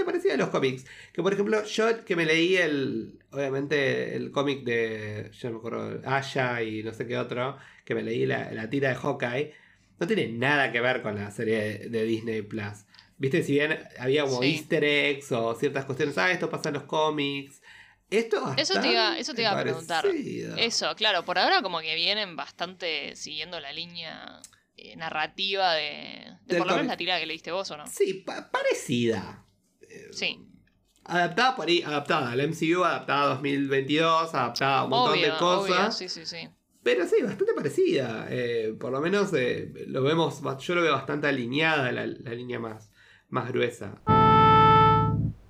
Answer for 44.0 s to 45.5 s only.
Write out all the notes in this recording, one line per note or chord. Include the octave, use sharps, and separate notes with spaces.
A1 D2 C3 A4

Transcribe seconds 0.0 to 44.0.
parecida a los cómics. Que por ejemplo, yo que me leí el, obviamente, el cómic de, yo no me acuerdo, Aya y no sé qué otro, que me leí la, la tira de Hawkeye, no tiene nada que ver con la serie de Disney Plus. Viste, si bien había como Sí. easter eggs o ciertas cuestiones, ah, esto pasa en los cómics. Esto Eso te iba- eso te iba a preguntar. Eso, claro, por ahora como que vienen bastante siguiendo la línea eh, narrativa de, por lo menos la tirada que leíste vos, ¿o no? Sí, pa- parecida. Sí, Adaptada por ahí, adaptada al MCU, adaptada a 2022, adaptada a un montón obvio, de cosas. obvio, sí, sí, sí. Pero sí, bastante parecida. Eh, por lo menos eh, lo vemos, yo lo veo bastante alineada la, la línea más, más gruesa.